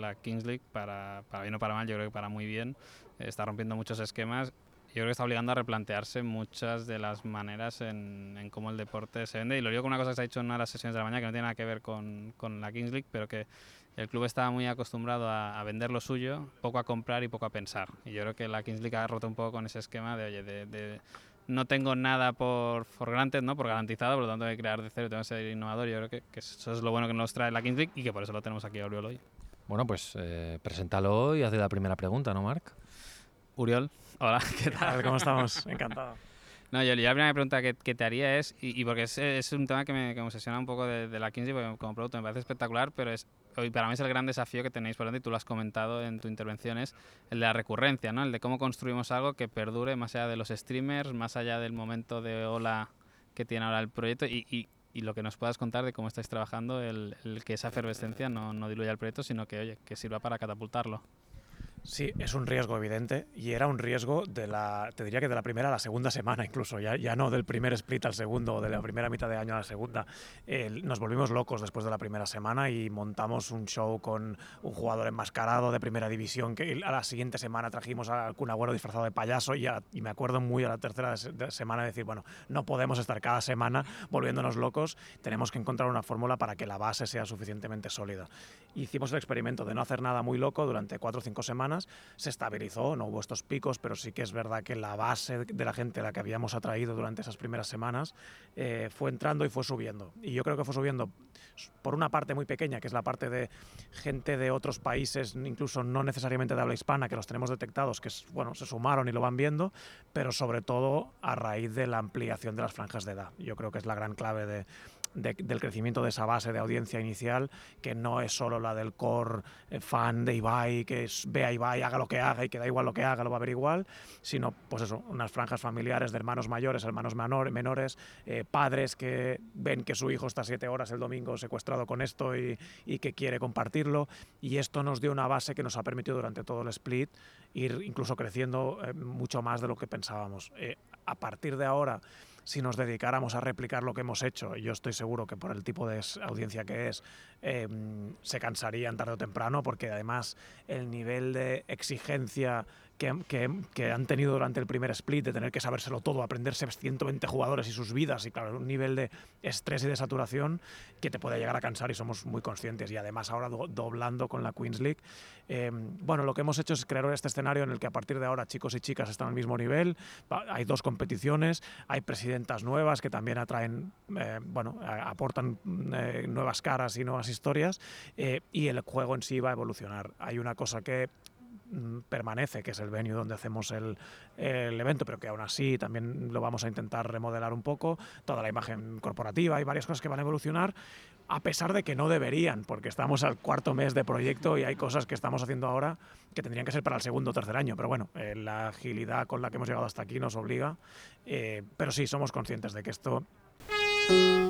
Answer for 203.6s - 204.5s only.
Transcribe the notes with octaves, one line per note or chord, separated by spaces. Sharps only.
G#4
F#3